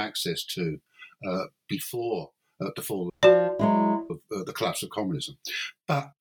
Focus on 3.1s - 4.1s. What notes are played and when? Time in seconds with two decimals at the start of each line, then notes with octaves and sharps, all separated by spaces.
3.23 F3 F#4 D5
3.59 F#3 G#3 E4